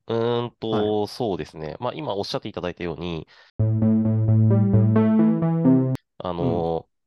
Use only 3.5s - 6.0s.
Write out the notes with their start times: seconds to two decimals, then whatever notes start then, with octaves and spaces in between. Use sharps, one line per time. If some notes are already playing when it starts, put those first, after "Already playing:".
3.59 A2
3.82 A2
4.05 A2
4.28 A2
4.50 G3
4.73 A2
4.96 A3
5.19 E3
5.42 E3
5.65 C3